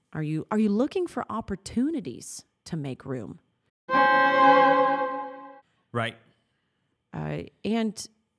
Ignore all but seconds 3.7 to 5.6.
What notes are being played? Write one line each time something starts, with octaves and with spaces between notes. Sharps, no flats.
C#4 C5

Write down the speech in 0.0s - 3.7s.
Are you are you looking for opportunities to make room?